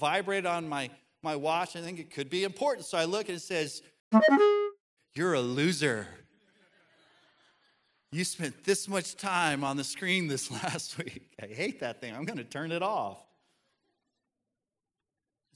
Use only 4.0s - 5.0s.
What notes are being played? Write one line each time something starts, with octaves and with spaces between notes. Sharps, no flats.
A3
D#5
C#4
G#4